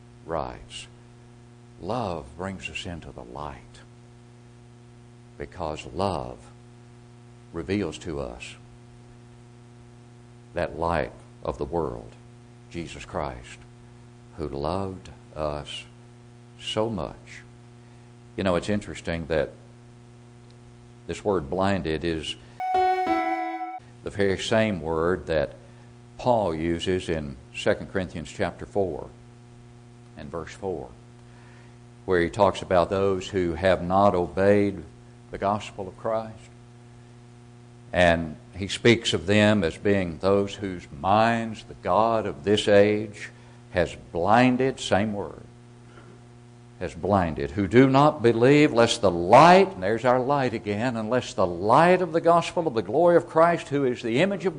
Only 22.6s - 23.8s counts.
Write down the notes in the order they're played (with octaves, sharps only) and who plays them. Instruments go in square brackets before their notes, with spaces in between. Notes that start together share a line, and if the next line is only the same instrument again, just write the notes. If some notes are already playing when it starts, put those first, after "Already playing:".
Already playing: [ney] F#5
[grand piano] F#4
E4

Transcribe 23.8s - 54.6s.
the very same word that Paul uses in 2 Corinthians chapter 4 and verse 4, where he talks about those who have not obeyed the gospel of Christ. And he speaks of them as being those whose minds the God of this age has blinded, same word, has blinded, who do not believe, lest the light, and there's our light again, unless the light of the gospel of the glory of Christ, who is the image of